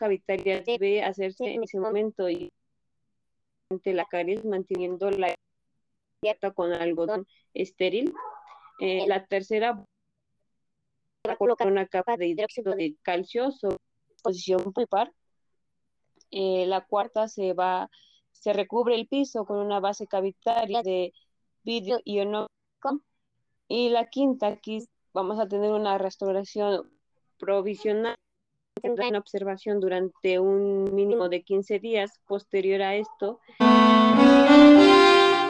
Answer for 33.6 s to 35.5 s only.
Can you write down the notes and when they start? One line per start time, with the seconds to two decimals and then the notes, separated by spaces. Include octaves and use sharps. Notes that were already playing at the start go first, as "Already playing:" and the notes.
Already playing: A3 B3
34.15 B3 C#4
34.47 C4 D4
34.78 F4 G4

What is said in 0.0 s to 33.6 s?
cavitaria debe hacerse en ese momento y la caries manteniendo la dieta con algodón estéril. Eh, la tercera colocar una capa de hidróxido de calcio sobre exposición pulpar eh, la cuarta se va, se recubre el piso con una base cavitaria de vidrio ionómico. Y la quinta, aquí vamos a tener una restauración provisional en observación durante un mínimo de 15 días. Posterior a esto,